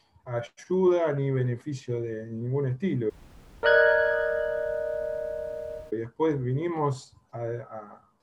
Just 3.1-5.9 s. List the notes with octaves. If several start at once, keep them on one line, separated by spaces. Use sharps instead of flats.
A#4 D5 D#5 F#6 G#6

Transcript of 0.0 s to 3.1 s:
ayuda ni beneficio de ningún estilo.